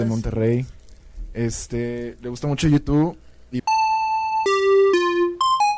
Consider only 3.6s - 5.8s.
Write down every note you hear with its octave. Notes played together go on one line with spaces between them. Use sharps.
A5
G4
F4
C6
G#5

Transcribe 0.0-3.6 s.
Monterrey. Este, le gusta mucho YouTube y